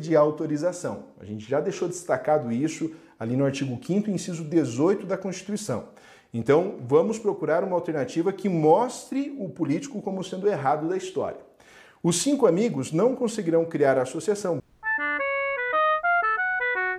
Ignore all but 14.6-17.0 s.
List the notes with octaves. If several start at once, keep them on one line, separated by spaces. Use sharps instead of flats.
A5
D4
C#5
B4
D#5
F5
A4
F#5
B4
F#4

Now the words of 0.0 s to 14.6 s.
de autorização. A gente já deixou destacado isso ali no artigo 5 inciso 18 da Constituição. Então, vamos procurar uma alternativa que mostre o político como sendo errado da história. Os cinco amigos não conseguirão criar a associação,